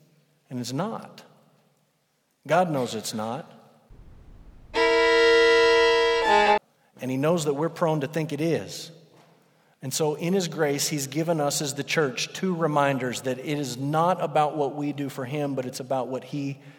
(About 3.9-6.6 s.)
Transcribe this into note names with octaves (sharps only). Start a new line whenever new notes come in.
E4 A#4
G#3 A5